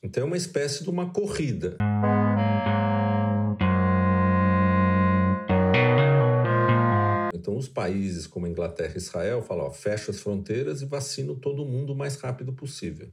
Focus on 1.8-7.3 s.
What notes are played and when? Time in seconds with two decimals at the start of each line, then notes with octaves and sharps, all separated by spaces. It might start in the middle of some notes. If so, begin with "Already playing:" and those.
Already playing: G#2
2.02 G#3 B3
2.34 F#3 A#3
2.66 G#2
3.61 F#2 F3 G#3
5.49 F#2 D#3 F#3
5.74 B2
5.98 C#3
6.20 B2
6.45 A#2 F3 G#3
6.69 A#2
6.92 G#2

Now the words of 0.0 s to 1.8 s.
Então, é uma espécie de uma corrida.